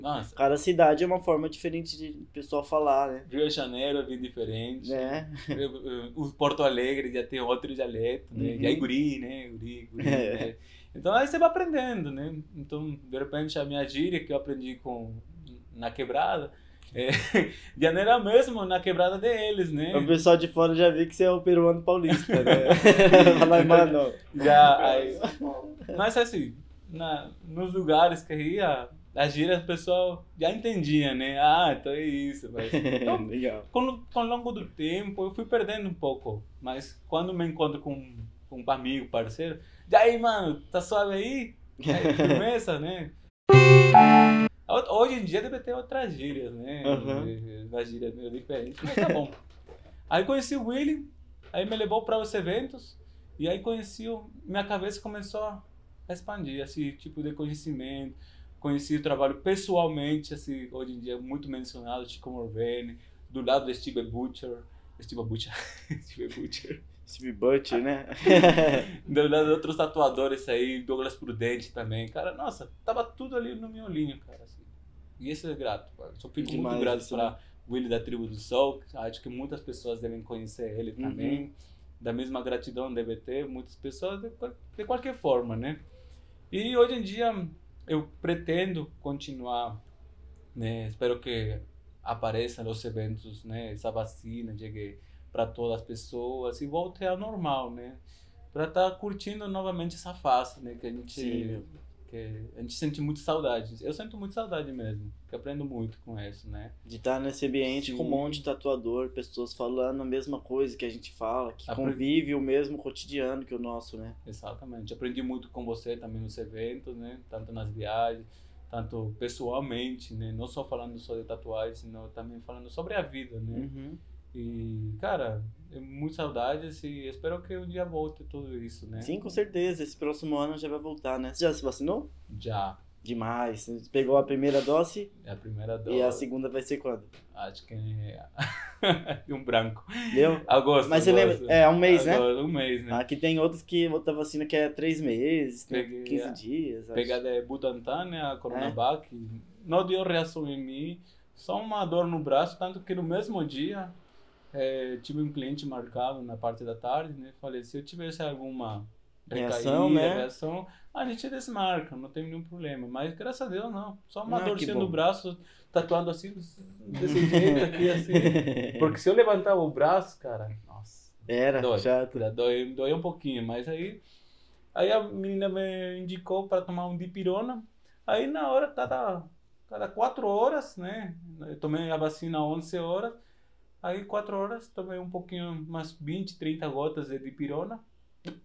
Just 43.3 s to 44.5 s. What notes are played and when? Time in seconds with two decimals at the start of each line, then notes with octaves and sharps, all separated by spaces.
43.49 C3 F#4 G4 C5
43.94 D3 A3 F#5 G#5 A5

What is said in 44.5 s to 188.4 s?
Hoje em dia deve ter outras gírias, né? Uhum. Uma gíria meio diferente, mas tá bom. Aí conheci o Willy, aí me levou para os eventos, e aí conheci, o, minha cabeça começou a expandir, esse tipo de conhecimento. Conheci o trabalho pessoalmente, assim, hoje em dia muito mencionado, Chico Morvene, do lado de Steve Butcher, Steve Butcher, Steve Butcher, Steve Butcher, né? do lado de outros tatuadores aí, Douglas Prudente também, cara, nossa, tava tudo ali no meu olhinho, cara, assim. E isso é grato, cara. só fico Demais muito grato isso, para Willy da Tribo do Sol, acho que muitas pessoas devem conhecer ele Uhum. também, da mesma gratidão deve ter muitas pessoas de, de qualquer forma, né? E hoje em dia eu pretendo continuar, né? Espero que apareça nos eventos, né? Essa vacina chegue para todas as pessoas e volte ao normal, né? Para estar curtindo novamente essa fase, né? Que a gente Sim, que a gente sente muito saudade. Eu sinto muito saudade mesmo, que aprendo muito com isso, né? De estar nesse ambiente com um Sim. monte de tatuador, pessoas falando a mesma coisa que a gente fala, que Apre- convive o mesmo cotidiano que o nosso, né? Exatamente. Aprendi muito com você também nos eventos, né? Tanto nas viagens, tanto pessoalmente, né? Não só falando só de tatuagens, senão também falando sobre a vida, né? Uhum. E, cara, é muito saudades e espero que um dia volte tudo isso, né? Sim, com certeza. Esse próximo ano já vai voltar, né? Você já se vacinou? Já. Demais. Você pegou a primeira dose É a primeira dose. e a segunda vai ser quando? Acho que é um branco. Deu? Agosto. Mas você agosto. lembra? É, um mês, né? Agosto, Um mês, né? Aqui tem outros que outra vacina que é três meses, Peguei 15 a- dias. Pegada de Butantan, né, a É. Coronavac, não deu reação em mim, só uma dor no braço, tanto que no mesmo dia eh, tive um cliente marcado na parte da tarde, né, falei, se eu tivesse alguma Reação, recaída, né? reação, a gente desmarca, não tem nenhum problema, mas graças a Deus não, só uma Ah, dorzinha no braço, tatuando assim, desse jeito aqui, assim, porque se eu levantava o braço, cara, nossa, Era, Dói. chato. Dói, dói um pouquinho, mas aí, aí a menina me indicou para tomar um dipirona. Aí na hora, cada, cada quatro horas, né? Eu tomei a vacina 11 horas. Aí quatro horas, tomei um pouquinho, umas 20, 30 gotas de dipirona.